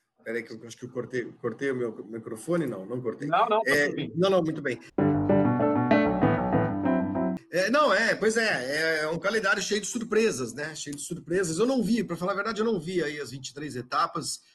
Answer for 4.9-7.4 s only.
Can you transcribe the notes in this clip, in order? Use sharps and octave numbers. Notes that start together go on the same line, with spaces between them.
G2 D3 G3 D4
G1
G2 D3 G3 D4
B2
A3 D4 A4
B2
A3 D4 A4
B1
A2 E3 B3
B1
A2 E3 B3
G2
F#3 C4 E4
G2
F#3 C4 E4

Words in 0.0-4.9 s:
Peraí, que eu acho que eu cortei, cortei o meu microfone. Não, não cortei. Não, não, é, não, não, muito bem.